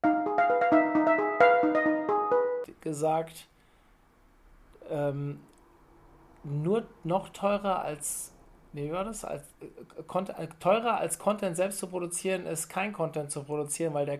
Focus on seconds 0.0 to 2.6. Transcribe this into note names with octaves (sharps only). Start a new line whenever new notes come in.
D#4 F5
G#4
F5
B4
F5
D#4 E5
D#4
E5
G#4
B4 F5
D#4
D#5
D#4
G#4
B4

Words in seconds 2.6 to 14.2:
gesagt, ähm, nur noch teurer als, wie war das? Als, äh, teurer als Content selbst zu produzieren ist kein Content zu produzieren, weil der